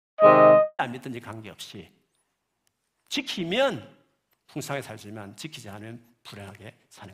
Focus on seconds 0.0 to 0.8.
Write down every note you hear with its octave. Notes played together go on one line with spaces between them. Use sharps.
C3 D#3 G#3 D#5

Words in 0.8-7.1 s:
안 믿든지 관계없이 지키면 풍성하게 살지만 지키지 않으면 불행하게 사는